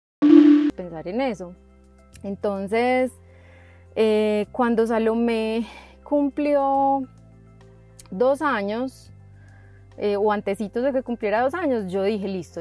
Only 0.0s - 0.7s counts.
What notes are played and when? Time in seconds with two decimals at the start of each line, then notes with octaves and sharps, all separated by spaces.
0.22 D4
0.29 E4
0.37 D4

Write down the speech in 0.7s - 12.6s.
pensar en eso. Entonces, Eh, cuando Salomé cumplió dos años, eh, o antecitos de que cumpliera dos años, yo dije, listo,